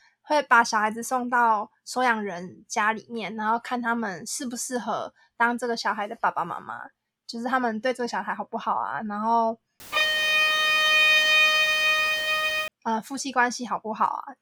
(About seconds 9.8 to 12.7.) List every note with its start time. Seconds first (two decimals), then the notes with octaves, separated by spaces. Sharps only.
9.93 D#5 D#6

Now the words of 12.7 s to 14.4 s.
呃夫妻关系好不好啊，